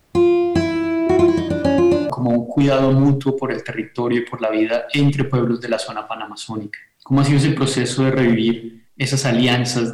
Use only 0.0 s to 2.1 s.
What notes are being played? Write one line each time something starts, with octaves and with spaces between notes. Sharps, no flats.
F4
E4
F#4
F4
E4
D#4
D4
C#4
F4
D4